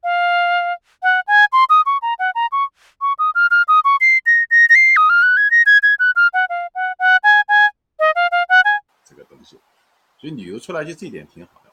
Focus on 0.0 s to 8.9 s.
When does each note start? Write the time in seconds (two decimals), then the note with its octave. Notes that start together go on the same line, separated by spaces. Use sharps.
0.04 F5
1.03 F#5
1.28 G#5
1.53 C6
1.70 D#6
1.86 C#6
2.02 A#5
2.19 F#5
2.35 A#5
2.52 C#6
3.01 C#6
3.19 D#6
3.35 F6
3.51 F6
3.68 D#6
3.85 C#6
4.01 C7
4.26 A#6
4.51 A#6
4.69 A#6
4.75 C7
4.97 D#6
5.10 F6
5.23 F#6
5.37 G#6
5.51 A#6
5.66 G#6
5.83 G#6
5.99 F#6
6.16 F6
6.34 F#5
6.49 F5
6.75 F#5
6.99 F#5
7.24 G#5
7.49 G#5
8.00 D#5
8.15 F5
8.32 F5
8.49 F#5
8.65 G#5